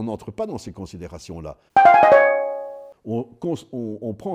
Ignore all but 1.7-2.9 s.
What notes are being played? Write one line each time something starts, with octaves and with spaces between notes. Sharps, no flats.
G5
F5
G#5
D#5
C#5